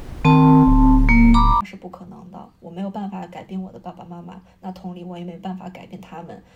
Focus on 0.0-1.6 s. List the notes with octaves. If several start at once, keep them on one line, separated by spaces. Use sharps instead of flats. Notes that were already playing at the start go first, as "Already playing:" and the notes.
D#3 C4 A5
D1
A#3
A#5 B5 D6